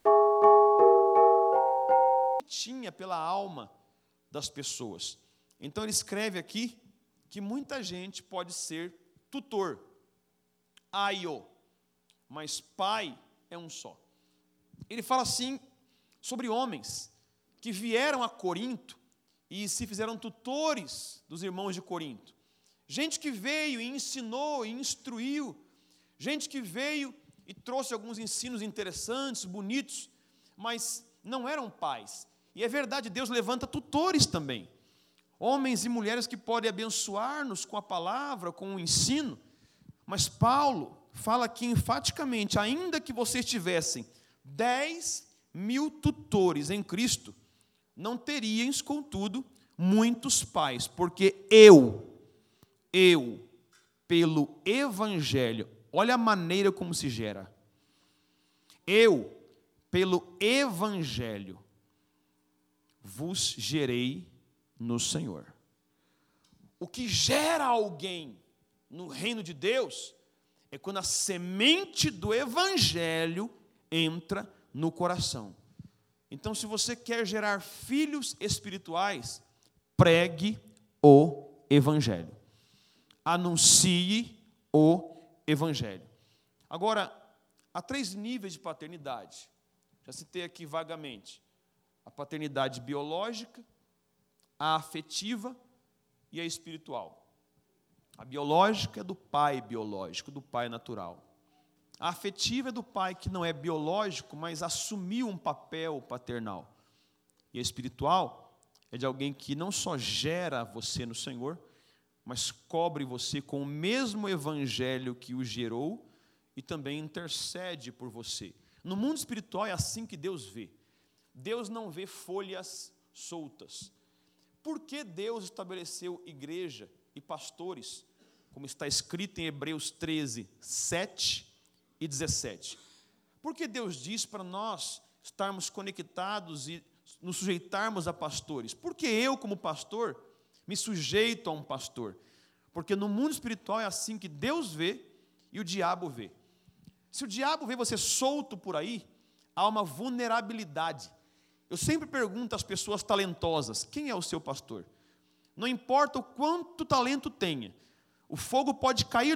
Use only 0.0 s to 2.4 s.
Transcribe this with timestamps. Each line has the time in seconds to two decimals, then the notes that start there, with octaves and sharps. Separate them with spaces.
0.05 G#4 E5 G#5 C#6
0.42 G#4 E5 G#5 C#6
0.79 G4 A#4 E5 G#5 C#6
1.15 G4 A#4 E5 G#5 C#6
1.52 C5 G5 A#5
1.89 C5 G5 A#5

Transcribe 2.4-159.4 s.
tinha pela alma das pessoas. Então, ele escreve aqui que muita gente pode ser tutor, aio, mas pai é um só. Ele fala assim sobre homens que vieram a Corinto e se fizeram tutores dos irmãos de Corinto. Gente que veio e ensinou e instruiu, gente que veio e trouxe alguns ensinos interessantes, bonitos, mas não eram pais. E é verdade, Deus levanta tutores também. Homens e mulheres que podem abençoar-nos com a palavra, com o ensino. Mas Paulo fala aqui enfaticamente: ainda que vocês tivessem dez mil tutores em Cristo, não teríeis, contudo, muitos pais, porque eu, eu, pelo Evangelho, olha a maneira como se gera. Eu, pelo Evangelho, vos gerei no Senhor. O que gera alguém no reino de Deus é quando a semente do Evangelho entra no coração. Então, se você quer gerar filhos espirituais, pregue o Evangelho anuncie o Evangelho. Agora, há três níveis de paternidade. Já citei aqui vagamente: a paternidade biológica, a afetiva e a espiritual. A biológica é do pai biológico, do pai natural. A afetiva é do pai que não é biológico, mas assumiu um papel paternal. E a espiritual é de alguém que não só gera você no Senhor, mas cobre você com o mesmo evangelho que o gerou e também intercede por você. No mundo espiritual é assim que Deus vê. Deus não vê folhas soltas. Por que Deus estabeleceu igreja e pastores, como está escrito em Hebreus 13, 7 e 17? Porque Deus diz para nós estarmos conectados e nos sujeitarmos a pastores? Porque eu, como pastor, me sujeito a um pastor. Porque no mundo espiritual é assim que Deus vê e o diabo vê. Se o diabo vê você solto por aí, há uma vulnerabilidade. Eu sempre pergunto às pessoas talentosas: quem é o seu pastor? Não importa o quanto talento tenha, o fogo pode cair